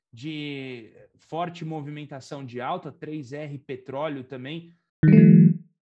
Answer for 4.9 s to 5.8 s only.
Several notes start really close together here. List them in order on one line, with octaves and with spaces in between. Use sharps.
D#3 G3 A3 F3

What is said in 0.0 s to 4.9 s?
De forte movimentação de alta, 3R petróleo também,